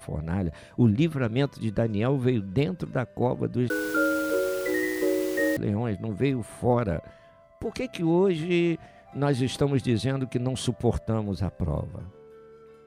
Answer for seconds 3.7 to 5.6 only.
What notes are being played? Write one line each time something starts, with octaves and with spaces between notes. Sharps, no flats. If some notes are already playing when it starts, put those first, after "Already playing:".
Already playing: D#4 G#4 B4 F#6
D#4 A#4 C#5 F6
F#4 A#4 C#5
D#4 F#4 B4 B6
A#6
B6
D#4 F#4 A#4 C#5
D#4 A#4 C#5 A#6